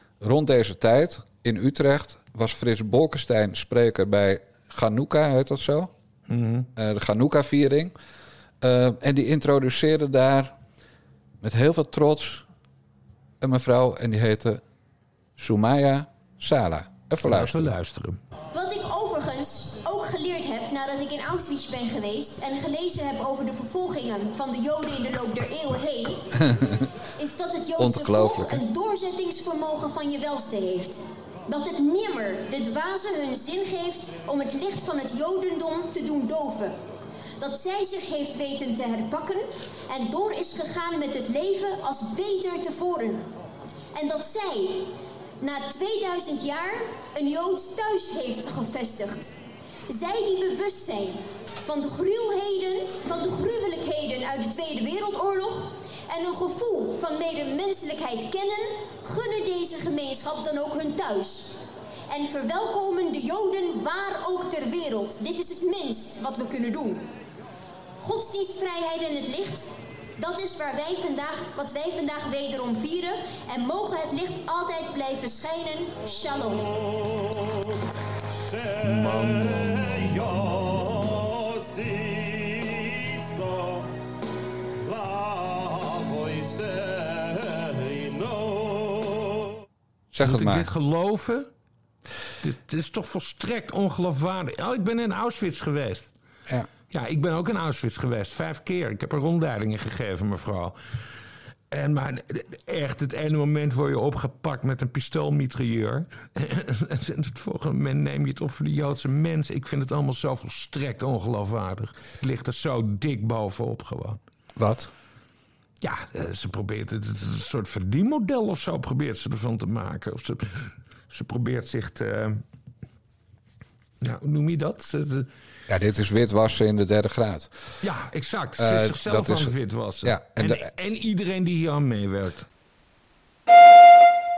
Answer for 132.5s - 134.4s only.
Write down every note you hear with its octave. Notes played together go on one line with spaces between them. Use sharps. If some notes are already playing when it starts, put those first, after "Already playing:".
F5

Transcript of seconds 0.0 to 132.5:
rond deze tijd, in Utrecht, was Frits Bolkestein spreker bij Ganouka, heet dat zo? Mm de Ganouka-viering. Uh, en die introduceerde daar met heel veel trots een mevrouw en die heette Sumaya Sala. Even luisteren. luisteren. Wat ik overigens ook geleerd heb nadat ik in Auschwitz ben geweest en gelezen heb over de vervolgingen van de Joden in de loop der eeuwen heen, is dat het Joodse volk een doorzettingsvermogen van je welste heeft. Dat het nimmer de dwazen hun zin geeft om het licht van het Jodendom te doen doven. Dat zij zich heeft weten te herpakken en door is gegaan met het leven als beter tevoren. En dat zij, na 2000 jaar een Joods thuis heeft gevestigd. Zij die bewust zijn van de gruwelijkheden, van de gruwelijkheden uit de Tweede Wereldoorlog en een gevoel van medemenselijkheid kennen, gunnen deze gemeenschap dan ook hun thuis. En verwelkomen de Joden waar ook ter wereld. Dit is het minst wat we kunnen doen. Godsdienstvrijheid en het licht dat is waar wij vandaag, wat wij vandaag wederom vieren. En mogen het licht altijd blijven schijnen. Shalom. Zeg het maar. dit geloven? Dit, dit is toch volstrekt ongeloofwaardig. Oh, ik ben in Auschwitz geweest. Ja. Ja, ik ben ook in Auschwitz geweest, vijf keer. Ik heb er rondleidingen gegeven, mevrouw. En maar echt, het ene moment word je opgepakt met een pistoolmitrailleur. en het volgende moment neem je het op voor de Joodse mens. Ik vind het allemaal zo volstrekt ongeloofwaardig. Het ligt er zo dik bovenop gewoon. Wat? Ja, eh, ze probeert het, een soort verdienmodel of zo probeert ze ervan te maken. Of ze, ze probeert zich te... Ja, hoe noem je dat? Ja, dit is witwassen in de derde graad. Ja, exact. Ze is uh, zichzelf aan het witwassen. Ja, en, en, iedereen die hier aan meewerkt.